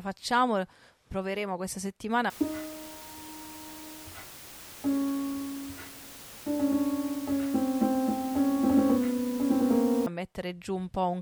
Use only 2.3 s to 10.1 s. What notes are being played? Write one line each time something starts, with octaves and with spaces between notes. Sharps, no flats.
D#4
C#4
D4
C#4
D4
C#4
C4
C4
C4
C#4
C4
C#4
C4
B3
C#4
C4
B3
A#3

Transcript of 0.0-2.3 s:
facciamo proveremo questa settimana